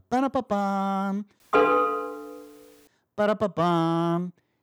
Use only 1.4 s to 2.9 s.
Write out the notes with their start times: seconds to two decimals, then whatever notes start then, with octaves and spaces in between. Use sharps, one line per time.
1.53 D4 A4 B4 F5 C6 D#6